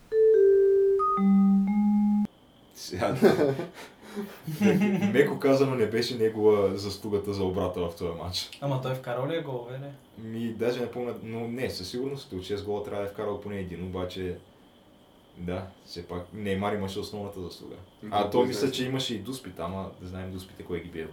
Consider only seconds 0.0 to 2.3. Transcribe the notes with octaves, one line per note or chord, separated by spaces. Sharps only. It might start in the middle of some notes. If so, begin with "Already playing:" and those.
A4
G4
D#6
G3
G#3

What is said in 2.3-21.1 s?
сега, меко казано не беше негова заслугата за обрата в този матч. Ама той вкарал ли е голове, не? Ми, даже не помня, но не, със сигурност от 6 гола трябва да е вкарал поне един, обаче да, все пак Неймар имаше основната заслуга. А то мисля, че имаше и дуспите, ама да знаем дуспите кой ги бие в